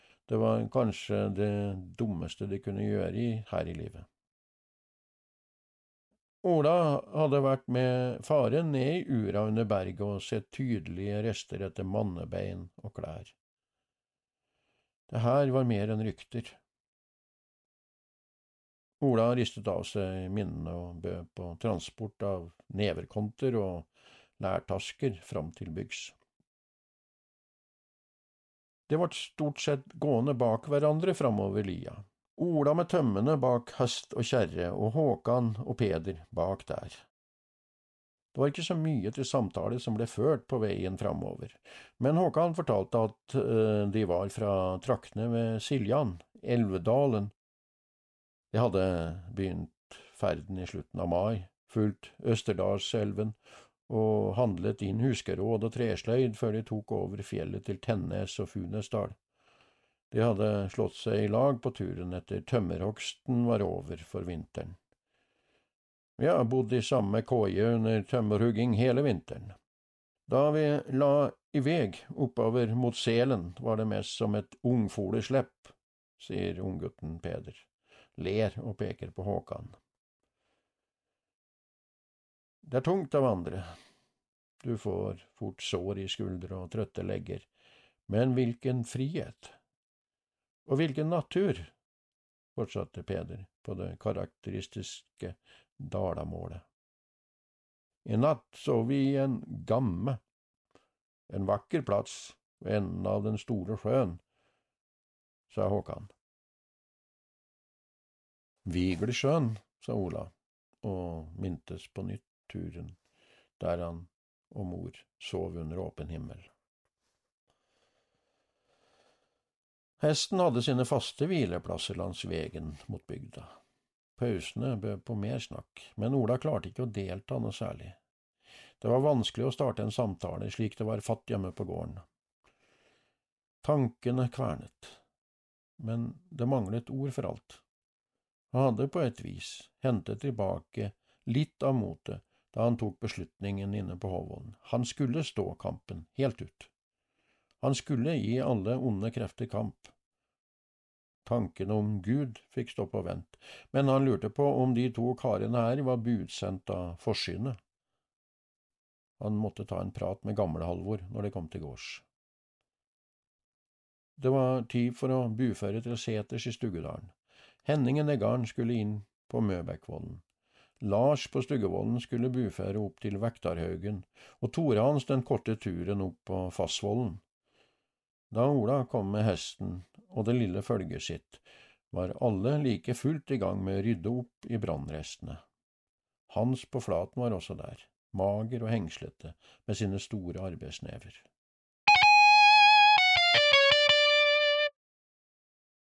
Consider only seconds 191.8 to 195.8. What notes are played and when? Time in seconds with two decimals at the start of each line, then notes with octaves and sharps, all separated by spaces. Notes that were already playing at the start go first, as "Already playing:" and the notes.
191.88 G#5
191.96 F#5
192.03 G#5
192.98 F#5
193.17 F5
193.34 D5
193.53 C#5
193.71 D5
193.89 D5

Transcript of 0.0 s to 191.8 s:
Det var kanskje det dummeste de kunne gjøre her i livet. Ola hadde vært med faren ned i ura under berget og sett tydelige rester etter mannebein og klær. Det her var mer enn rykter. Ola ristet av seg minnene og bød på transport av neverkonter og lærtasker fram til byggs. Det ble stort sett gående bak hverandre framover lia, Ola med tømmene bak hest og kjerre og Håkan og Peder bak der. Det var ikke så mye til samtale som ble ført på veien framover, men Håkan fortalte at uh, de var fra traktene ved Siljan, Elvedalen. De hadde begynt ferden i slutten av mai, fulgt Østerdalselven og handlet inn huskeråd og tresløyd før de tok over fjellet til Tennes og Funesdal. De hadde slått seg i lag på turen etter tømmerhogsten var over for vinteren. Vi har bodd i samme koie under tømmerhugging hele vinteren. Da vi la i veg oppover mot selen, var det mest som et ungfoleslepp, sier unggutten Peder, ler og peker på Håkan. Det er tungt av andre, du får fort sår i skuldre og trøtte legger, men hvilken frihet! Og hvilken natur, fortsatte Peder på det karakteristiske dalamålet. I natt så vi i en gamme, en vakker plass ved enden av den store sjøen, sa Håkan. Viglesjøen, sa Ola, og mintes på nytt turen der han og mor sov under åpen himmel. Hesten hadde sine faste hvileplasser langs vegen mot bygda. Pausene bød på mer snakk, men Ola klarte ikke å delta noe særlig. Det var vanskelig å starte en samtale slik det var fatt hjemme på gården. Tankene kvernet, men det manglet ord for alt. Han hadde på et vis hentet tilbake litt av motet da han tok beslutningen inne på Håvollen. Han skulle stå kampen helt ut. Han skulle gi alle onde krefter kamp. Tanken om Gud fikk stå på vent, men han lurte på om de to karene her var budsendt av forsynet. Han måtte ta en prat med Gamle-Halvor når de kom til gårds. Det var tid for å buføre til seters i Stuggedalen. Henningen Eggarn skulle inn på Møbekkvollen. Lars på Stuggevollen skulle buføre opp til Vektarhaugen, og Tore hans den korte turen opp på Fassvollen. Da Ola kom med hesten og det lille følget sitt, var alle like fullt i gang med å rydde opp i brannrestene. Hans på Flaten var også der, mager og hengslete med sine store arbeidsnever.